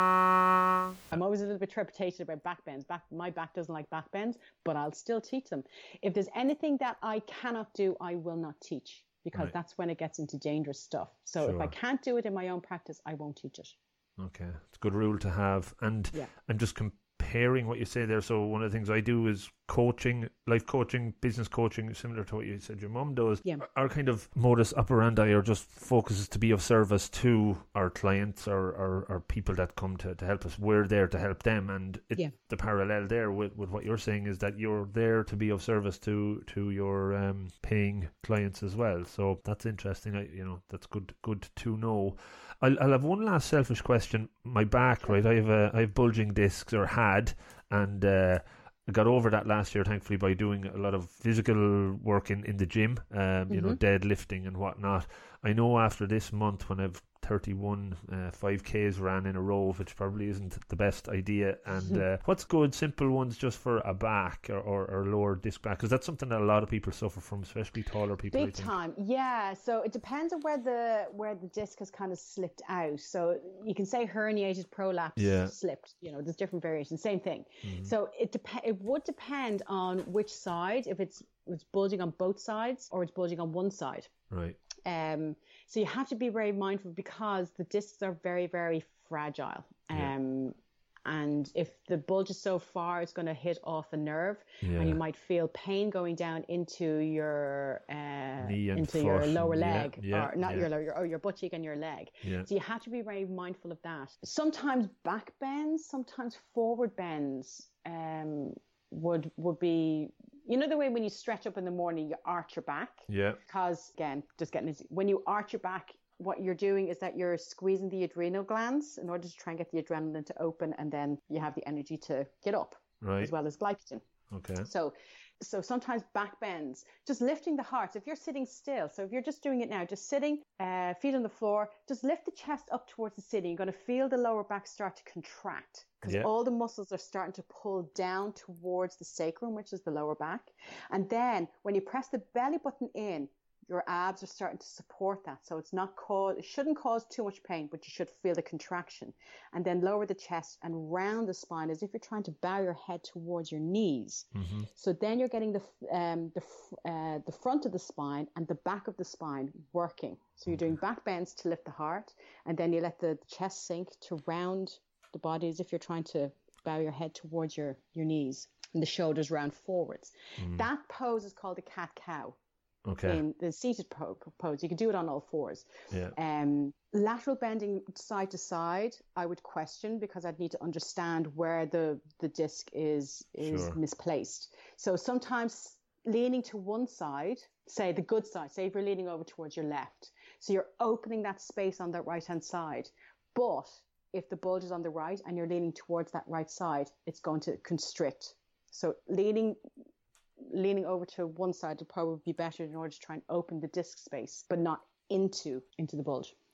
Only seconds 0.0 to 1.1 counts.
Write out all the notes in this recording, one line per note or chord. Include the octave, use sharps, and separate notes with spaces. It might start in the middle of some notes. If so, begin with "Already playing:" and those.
Already playing: F#3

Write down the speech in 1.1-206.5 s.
I'm always a little bit trepidatious about back bends. Back, my back doesn't like back bends, but I'll still teach them. If there's anything that I cannot do, I will not teach because Right. that's when it gets into dangerous stuff. So if I can't do it in my own practice, I won't teach it. Okay, it's a good rule to have. And Yeah. I'm just comparing what you say there. So one of the things I do is coaching, life coaching, business coaching, similar to what you said your mum does. Yeah. Our kind of modus operandi or just focuses to be of service to our clients or, or, or people that come to, to help us. We're there to help them. And it, Yeah. the parallel there with, with what you're saying is that you're there to be of service to, to your um, paying clients as well. So that's interesting. I, you know, that's good good to know. I'll, I'll have one last selfish question. My back, right? I have a, I have bulging discs or had, and uh, got over that last year, thankfully, by doing a lot of physical work in, in the gym, um, you know, deadlifting and whatnot. I know after this month, when I've 31 uh, 5Ks ran in a row, which probably isn't the best idea. And uh, what's good, simple ones just for a back or, or, or lower disc back? Because that's something that a lot of people suffer from, especially taller people. Big time, yeah. So it depends on where the where the disc has kind of slipped out. So you can say herniated prolapse Yeah. Mm-hmm. slipped. You know, there's different variations. Same thing. So it dep- It would depend on which side. If it's it's bulging on both sides or it's bulging on one side. Right. Um, so you have to be very mindful because the discs are very, very fragile. Yeah. Um, and if the bulge is so far, it's going to hit off a nerve, Yeah. and you might feel pain going down into your uh, into your lower yeah, leg, yeah, or not yeah. your lower, your, or your butt cheek and your leg. Yeah. So you have to be very mindful of that. Sometimes back bends, sometimes forward bends um, would would be. You know the way when you stretch up in the morning, you arch your back Yeah. because again, just getting this, when you arch your back, what you're doing is that you're squeezing the adrenal glands in order to try and get the adrenaline to open, and then you have the energy to get up, Right. as well as glycogen. Okay. So, so sometimes back bends, just lifting the heart. If you're sitting still, so if you're just doing it now, just sitting, uh, feet on the floor, just lift the chest up towards the ceiling. You're going to feel the lower back start to contract because Yeah. all the muscles are starting to pull down towards the sacrum, which is the lower back. And then when you press the belly button in, your abs are starting to support that. So it's not cause, it shouldn't cause too much pain, but you should feel the contraction. And then lower the chest and round the spine as if you're trying to bow your head towards your knees. So then you're getting the um, the uh, the front of the spine and the back of the spine working. So you're doing back bends to lift the heart, and then you let the chest sink to round the body as if you're trying to bow your head towards your your knees and the shoulders round forwards. That pose is called the cat cow Okay. in the seated pose. You can do it on all fours. Yeah. Um, lateral bending side to side, I would question because I'd need to understand where the the disc is is Sure. misplaced. So sometimes leaning to one side, say the good side, say if you're leaning over towards your left, so you're opening that space on that right hand side. But if the bulge is on the right and you're leaning towards that right side, it's going to constrict. So leaning leaning over to one side would probably be better in order to try and open the disc space, but not into into the bulge.